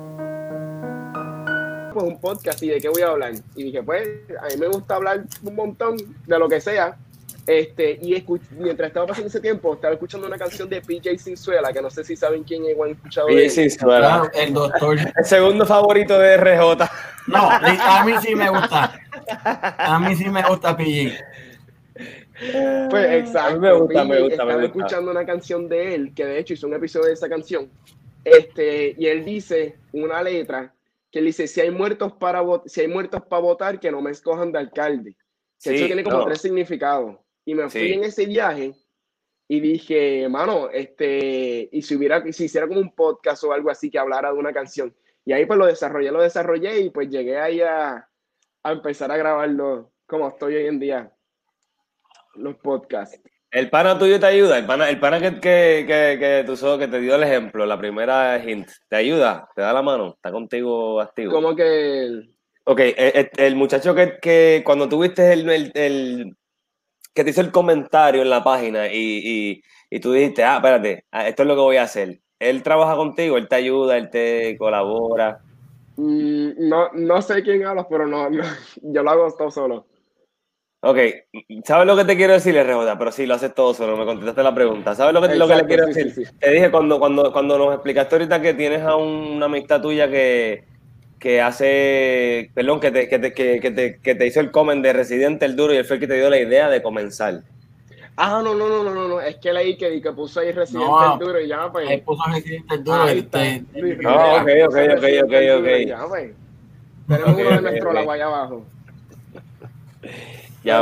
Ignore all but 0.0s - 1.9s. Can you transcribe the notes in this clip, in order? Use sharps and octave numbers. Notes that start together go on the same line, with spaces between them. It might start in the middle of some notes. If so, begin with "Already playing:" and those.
Already playing: D#3
D#4
D#3
B3
D#3 D#6
D#4 F#6